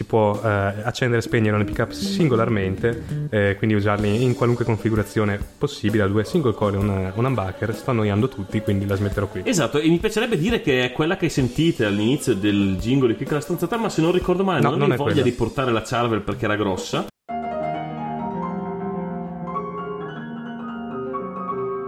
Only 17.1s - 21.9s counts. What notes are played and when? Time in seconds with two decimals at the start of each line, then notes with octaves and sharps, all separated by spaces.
17.29 D#2 F5
17.42 A#3 F5
17.51 D#5
17.60 D#3 F5
17.74 D#3 F#5
17.90 A#3
17.97 G#5
18.05 D#2
18.19 C2 A#5
18.31 F3 A#5
18.42 C6
18.49 C2
18.65 C2
18.80 C2
18.95 F3
19.10 D#2
19.25 D#2
19.40 F3
19.47 C6
19.54 C#3 C#6
19.71 C#3
19.78 F6
19.85 C#3
20.00 D#3 G#6
20.08 F#6
20.15 A#3 G#6
20.30 A#3
20.36 F6
20.46 A#3 F#6
20.59 A#3 D#6
20.68 F6
20.75 D#2
20.90 C3 D#6
21.06 C4
21.13 C#6
21.20 F#3
21.35 F#3 D#6
21.48 C3 C#6
21.58 D#6
21.65 C4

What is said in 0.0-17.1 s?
può eh, accendere e spegnere ogni pickup singolarmente, eh, quindi usarli in qualunque configurazione possibile. Due single coil e un, un humbucker. Sto annoiando tutti, quindi la smetterò qui. Esatto, e mi piacerebbe dire che è quella che sentite all'inizio del jingle di Piccola Stanzata, ma se non ricordo male No, non non avevi è voglia quella. di portare la Charvel perché era grossa